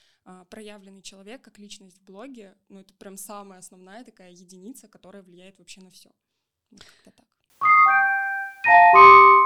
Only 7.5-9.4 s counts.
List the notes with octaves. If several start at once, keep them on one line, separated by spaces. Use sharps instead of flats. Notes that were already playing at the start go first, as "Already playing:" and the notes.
C#6 D#6 C7
G5 G6 D7
F5 A5 A#5 A#6 D#7
G4 C6 D6 D#6 C#7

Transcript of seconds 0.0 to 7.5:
а, проявленный человек, как личность в блоге, ну, это прям самая основная такая единица, которая влияет вообще на все. Вот как-то так.